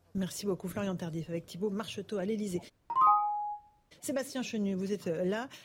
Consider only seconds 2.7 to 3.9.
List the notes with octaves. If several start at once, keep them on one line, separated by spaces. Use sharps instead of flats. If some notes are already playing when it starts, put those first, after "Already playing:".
A#5
C6
D#6
G#5